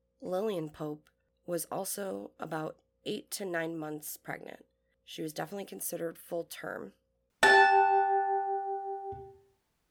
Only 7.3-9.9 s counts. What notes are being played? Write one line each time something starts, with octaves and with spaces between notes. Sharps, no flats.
G4 G5 A5 F#6